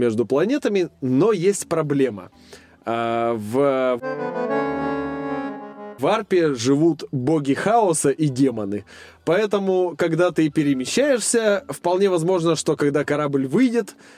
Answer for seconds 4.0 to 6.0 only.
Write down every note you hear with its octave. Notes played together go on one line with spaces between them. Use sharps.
D3 C4 C5
F3 B3 B4
A3 B3 B4
D3 C#4 C#5
D#2
D3
D#2
D3
C4
G#3
G#3
G#3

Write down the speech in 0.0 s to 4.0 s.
между планетами, но есть проблема. А, В